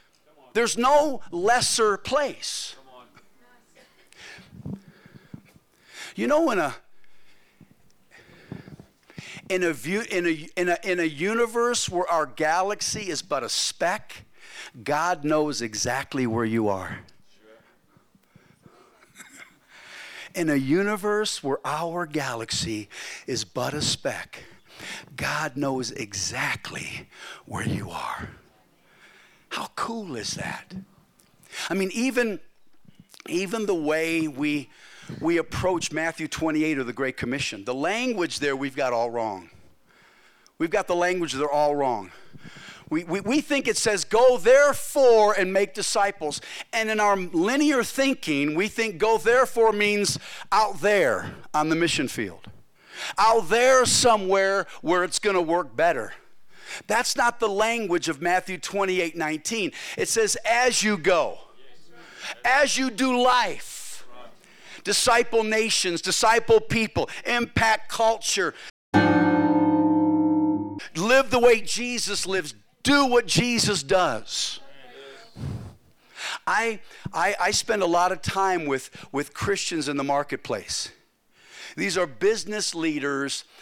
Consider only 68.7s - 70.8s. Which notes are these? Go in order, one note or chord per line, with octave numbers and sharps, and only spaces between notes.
G#2 F3 D4 D#4 F#5 G#5